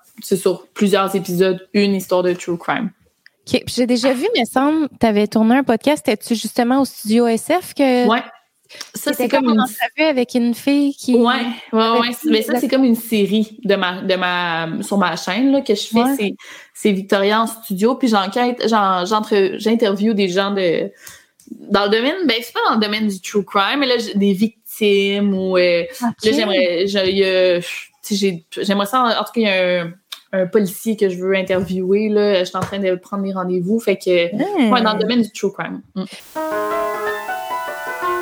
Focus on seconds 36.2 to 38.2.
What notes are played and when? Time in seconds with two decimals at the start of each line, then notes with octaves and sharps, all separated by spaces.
36.35 D#4
36.51 G#3
36.71 E5
36.94 G#4
37.06 A5
37.28 F#5
37.50 B5
37.68 D5
37.87 B4
38.02 F4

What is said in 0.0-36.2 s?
c'est sur plusieurs épisodes, une histoire de true crime. OK. Puis j'ai déjà vu, mais semble, tu avais tourné un podcast. Étais-tu justement au studio SF que. Ouais. Ça, c'est comme une. entrevue avec une fille qui. Ouais, ouais, ouais. Mais ça, c'est comme une série de ma, de ma, sur ma chaîne, là, que je fais. Ouais. C'est, Victoria en studio, puis j'enquête, j'interview des gens de, dans le domaine, ben, c'est pas dans le domaine du true crime, mais là, des victimes ou, euh. Là, j'aimerais, j'aimerais ça. En, en tout cas, il y a un, un policier que je veux interviewer. Là, je suis en train de prendre des rendez-vous. Fait que, Ah. ouais, dans le domaine du true crime. Mm.